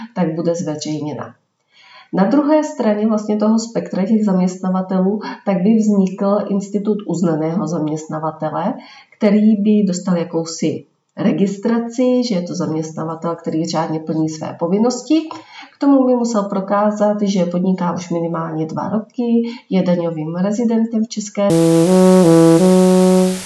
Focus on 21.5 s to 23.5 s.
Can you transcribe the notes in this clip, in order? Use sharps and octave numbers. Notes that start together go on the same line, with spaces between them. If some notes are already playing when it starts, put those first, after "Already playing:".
Already playing: E3
F#3
E3
F#3